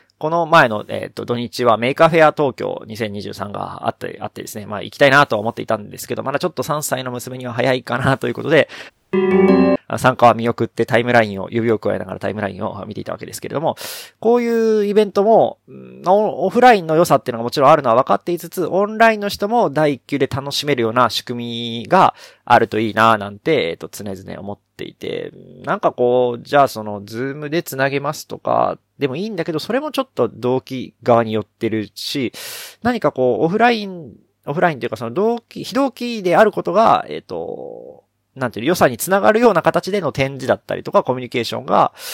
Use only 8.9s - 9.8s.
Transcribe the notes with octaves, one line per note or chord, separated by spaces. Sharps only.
G3 F#4
F#2 G4
C4 D5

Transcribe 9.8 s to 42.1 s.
参加は見送ってタイムラインを、指を咥えながらタイムラインを見ていたわけですけれども、こういうイベントも、オフラインの良さっていうのがもちろんあるのは分かっていつつ、オンラインの人も第一級で楽しめるような仕組みがあるといいななんて、えっ、と、常々思っていて、なんかこう、じゃあその、 Zoom で繋げますとか、でもいいんだけど、それもちょっと同期側に寄ってるし、何かこう、オフライン、オフラインというかその同期、非同期であることが、えっ、ー、と、なんていう良さにつながるような形での展示だったりとか、コミュニケーションが、